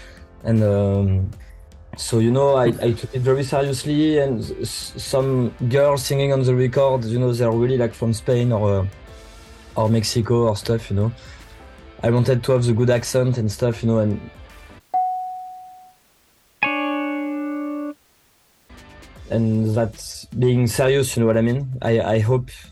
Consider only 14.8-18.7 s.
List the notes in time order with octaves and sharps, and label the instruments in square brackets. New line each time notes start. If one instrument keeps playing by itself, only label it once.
[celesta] F#5
[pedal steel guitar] D4 C#5 G#5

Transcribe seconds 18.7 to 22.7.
and that being serious, you know what I mean. I I hope